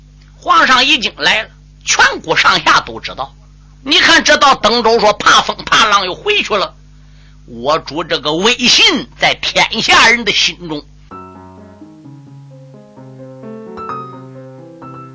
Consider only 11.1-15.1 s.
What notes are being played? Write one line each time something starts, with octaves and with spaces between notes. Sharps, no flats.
F#2 E6
F#2
G#3
D#3
C#3
C#3
C4
G#3
C3
C4
A3
F#3
E6
C3 D#6
C3
C4
E3
C3 E6
E6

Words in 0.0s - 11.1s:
皇上已经来了，全国上下都知道。你看这到登州说怕风怕浪又回去了，我主这个威信在天下人的心中